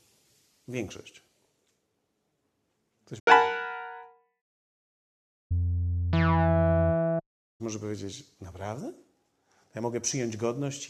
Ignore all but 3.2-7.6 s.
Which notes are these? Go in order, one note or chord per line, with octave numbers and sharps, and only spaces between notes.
A#4 F#5 G#5 A5 B5
F2
E3